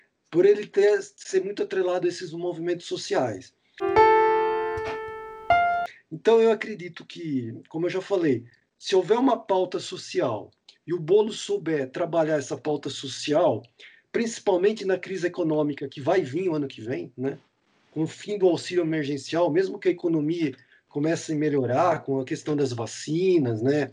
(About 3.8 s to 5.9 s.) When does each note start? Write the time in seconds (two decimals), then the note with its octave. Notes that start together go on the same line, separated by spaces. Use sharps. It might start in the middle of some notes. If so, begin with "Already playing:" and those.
Already playing: F4 G4
3.96 A4
5.50 F5